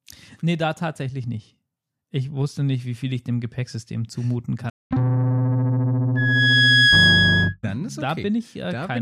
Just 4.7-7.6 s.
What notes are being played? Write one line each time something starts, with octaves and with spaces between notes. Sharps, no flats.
B2 C4
G#6
G1 F3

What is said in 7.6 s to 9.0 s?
Dann ist okay. Da bin ich äh, da keine.